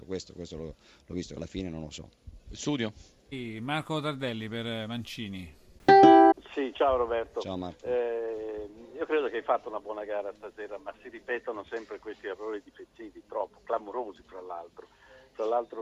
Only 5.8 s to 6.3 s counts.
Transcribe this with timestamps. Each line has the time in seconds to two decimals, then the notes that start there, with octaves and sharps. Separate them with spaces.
5.88 G4
6.03 E4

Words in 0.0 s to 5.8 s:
questo, questo l'ho, l'ho visto alla fine, non lo so. Studio? Sì, Marco Tardelli per Mancini.